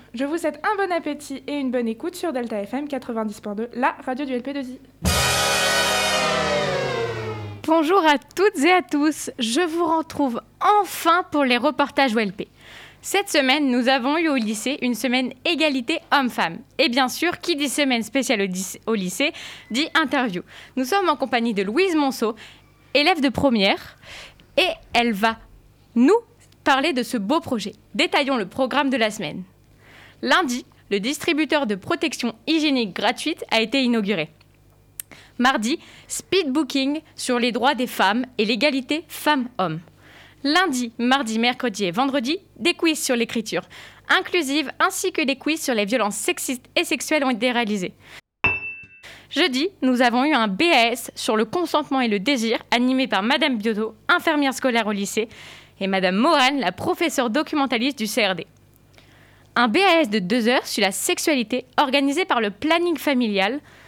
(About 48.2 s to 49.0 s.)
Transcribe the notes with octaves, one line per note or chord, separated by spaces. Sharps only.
E7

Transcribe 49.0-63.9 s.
Jeudi, nous avons eu un BAS sur le consentement et le désir animé par Madame Biotto, infirmière scolaire au lycée, et Madame Morane, la professeure documentaliste du CRD. Un BAS de deux heures sur la sexualité organisé par le planning familial